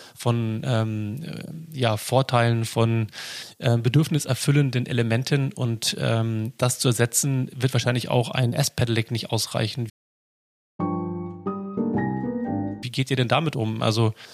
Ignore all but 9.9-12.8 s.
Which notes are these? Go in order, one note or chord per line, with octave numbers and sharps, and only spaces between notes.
G2 F3 G5 C#6
G3 D#6
D3 G3 A3 A#3 D4 D#4
C2 G3 G#5 A#6
A#3 B3
G#1 D4 G5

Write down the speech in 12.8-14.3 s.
Wie geht ihr denn damit um? Also